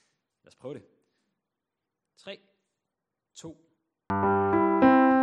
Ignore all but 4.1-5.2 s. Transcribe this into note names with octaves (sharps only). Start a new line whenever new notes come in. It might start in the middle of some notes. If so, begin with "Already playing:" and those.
Already playing: G2
G3
E4
C4